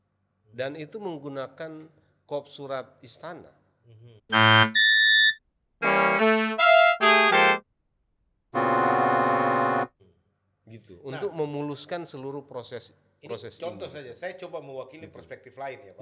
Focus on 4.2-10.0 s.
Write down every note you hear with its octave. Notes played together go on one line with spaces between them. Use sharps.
A2 G6
A6 A#6
E3 G3 A#3 C#4
A3
E5 F5
A3 G4 G#4
F3 G#3 A#3 G4 A4 C5
A#2 C#3 B3 C4 F4 F#4